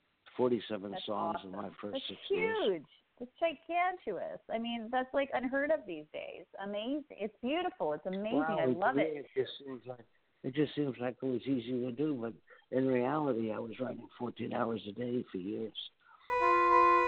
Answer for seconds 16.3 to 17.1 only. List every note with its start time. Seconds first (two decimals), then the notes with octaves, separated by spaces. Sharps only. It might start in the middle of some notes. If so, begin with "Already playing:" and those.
Already playing: B4
16.41 F4
16.70 B4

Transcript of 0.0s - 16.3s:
47 songs awesome. in my first That's six huge. years. It's gigantuous. I mean, that's like unheard of these days. Amazing. It's beautiful. It's amazing. Wow, I love it. It just seems like it just seems like it was easy to do, but in reality, I was writing 14 hours a day for years.